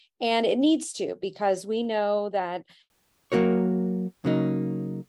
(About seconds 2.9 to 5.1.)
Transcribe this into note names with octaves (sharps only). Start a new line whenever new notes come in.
F#3 A#3 F#4 A#4 C#5
C#3 F#3 A#3 D#4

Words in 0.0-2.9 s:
and it needs to because we know that